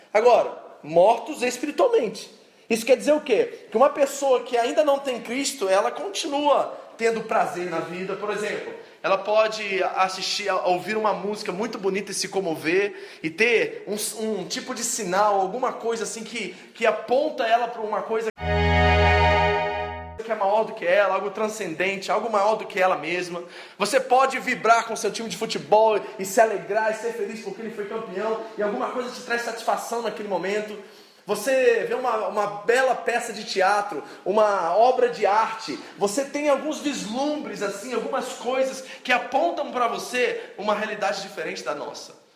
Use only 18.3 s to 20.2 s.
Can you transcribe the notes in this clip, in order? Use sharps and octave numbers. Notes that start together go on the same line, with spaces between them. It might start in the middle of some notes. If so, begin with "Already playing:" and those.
E2 G#4 D#5 F#5 A#5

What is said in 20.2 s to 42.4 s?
que é maior do que ela, algo transcendente, algo maior do que ela mesma. Você pode vibrar com seu time de futebol e se alegrar e ser feliz porque ele foi campeão e alguma coisa te traz satisfação naquele momento. Você vê uma, uma bela peça de teatro, uma obra de arte, você tem alguns vislumbres, assim, algumas coisas que apontam para você uma realidade diferente da nossa.